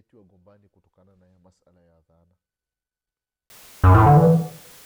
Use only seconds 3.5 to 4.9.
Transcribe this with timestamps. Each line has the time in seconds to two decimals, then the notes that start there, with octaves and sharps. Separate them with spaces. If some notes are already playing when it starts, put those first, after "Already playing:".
3.84 F#2
3.94 A2
4.06 D3
4.17 E3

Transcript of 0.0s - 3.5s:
eti gombani kutokana na ya masala ya dhana,